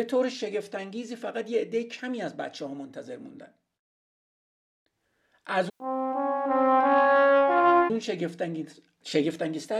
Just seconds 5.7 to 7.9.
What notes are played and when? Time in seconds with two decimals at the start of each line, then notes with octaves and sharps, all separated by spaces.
5.81 C4
6.14 C#4
6.48 C4
6.82 C#4
7.49 F4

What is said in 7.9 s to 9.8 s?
اون شگفتانگیز شگفتانگیزتر